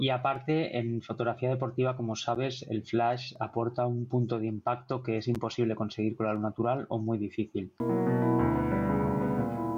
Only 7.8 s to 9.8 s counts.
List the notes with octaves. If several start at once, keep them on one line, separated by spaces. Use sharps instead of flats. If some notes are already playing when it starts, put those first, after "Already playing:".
Already playing: B2 A#3 E4
F#3
B2
E4
D2
B3
G3
C#3
D2
B3
A#2
E4